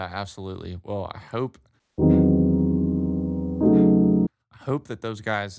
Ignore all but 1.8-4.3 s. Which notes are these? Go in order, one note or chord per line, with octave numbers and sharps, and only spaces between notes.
E2 D#3 F#3 C4 D#4
C#3 F#3 A3 D#4